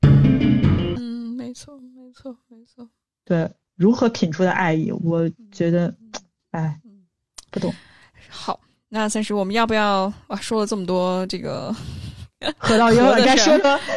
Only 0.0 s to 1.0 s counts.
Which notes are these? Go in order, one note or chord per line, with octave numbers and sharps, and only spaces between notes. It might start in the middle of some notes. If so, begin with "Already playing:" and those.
C#3 G#3
G3 A3 C4
C3 G#3 A#3 D4
A1 F#2 D3 E3
F3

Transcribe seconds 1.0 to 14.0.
嗯，没错，没错，没错。对，如何品出的爱意？我觉得，哎，不懂。好，那三十，我们要不要哇？说了这么多，这个喝到晕了，该说说，